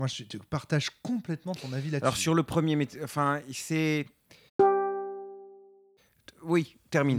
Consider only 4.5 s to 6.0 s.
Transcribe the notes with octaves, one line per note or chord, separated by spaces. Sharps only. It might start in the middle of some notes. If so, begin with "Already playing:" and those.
G4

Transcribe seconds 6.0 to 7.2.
oui, termine.